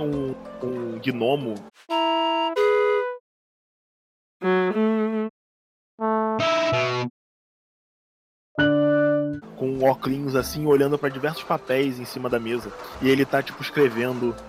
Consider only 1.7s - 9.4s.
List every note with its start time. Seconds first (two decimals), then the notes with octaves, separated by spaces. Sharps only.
1.91 E4 A#5
2.56 G#4 B4
4.43 F#3
4.74 A3
6.01 A3
6.40 D#4 E4 E5
6.73 B2
8.58 D3 D5 F#6 F#7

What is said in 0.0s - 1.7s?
um, um gnomo